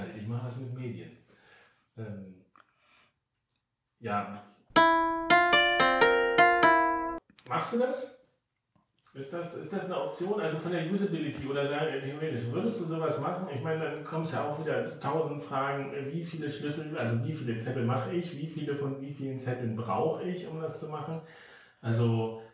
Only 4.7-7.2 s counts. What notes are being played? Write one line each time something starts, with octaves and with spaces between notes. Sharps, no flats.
E4
F4
D5
C4
A#4
F4
E4